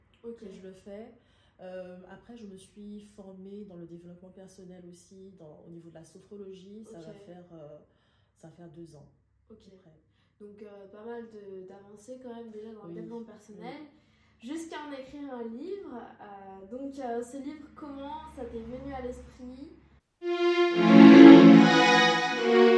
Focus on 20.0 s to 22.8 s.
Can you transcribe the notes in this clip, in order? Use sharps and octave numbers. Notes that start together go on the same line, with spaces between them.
F4
E3 F3 A3 C#4 E4 F4
B4 F#5 G#5 D#6 A#6
A#3 F#4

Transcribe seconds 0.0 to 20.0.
Ok. que je le fais. Euh, après, je me suis formée dans le développement personnel aussi, dans, au niveau de la sophrologie. Ça, va faire, euh, ça va faire deux ans Ok. Donc euh, pas mal d'avancées quand même déjà dans le développement personnel. Jusqu'à en écrire un livre. Euh, donc euh, ce livre, comment ça t'est venu à l'esprit?